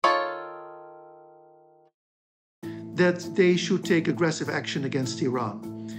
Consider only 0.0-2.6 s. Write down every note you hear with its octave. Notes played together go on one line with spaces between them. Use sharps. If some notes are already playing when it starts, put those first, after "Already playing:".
D#3 F4 A4 C#5 B5